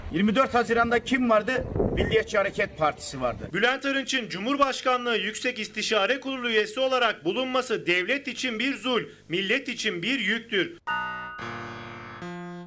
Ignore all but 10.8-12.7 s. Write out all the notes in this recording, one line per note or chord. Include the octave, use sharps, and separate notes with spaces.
B1 A5 A#5 D#6 F#6 F7
G1 A#2
F3